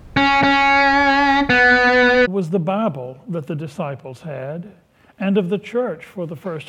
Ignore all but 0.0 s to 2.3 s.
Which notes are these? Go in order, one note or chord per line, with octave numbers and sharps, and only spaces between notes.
C#4
C#4
B3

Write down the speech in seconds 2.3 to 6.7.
was the Bible that the disciples had and of the church for the first